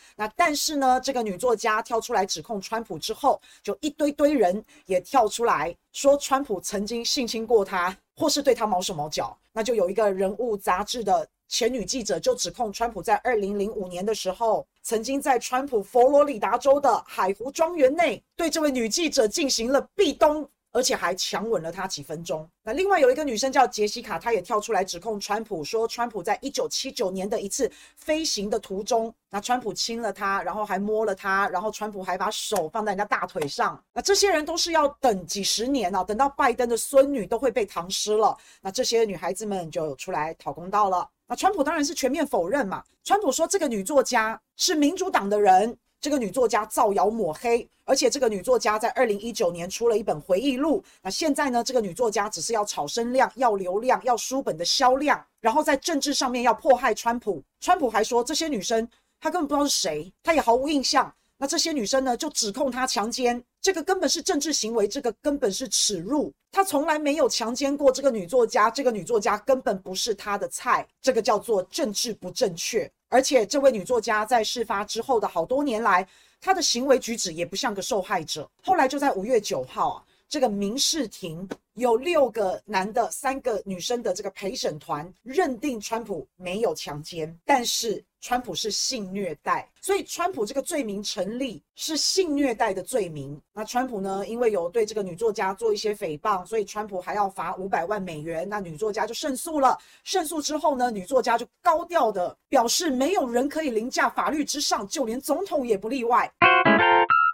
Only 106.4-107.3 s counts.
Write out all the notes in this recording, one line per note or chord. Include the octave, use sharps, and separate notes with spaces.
F4 F#4 C5
G#3 A3 C#4 E4
F4 A4 C5 G5 A#5
E6 F6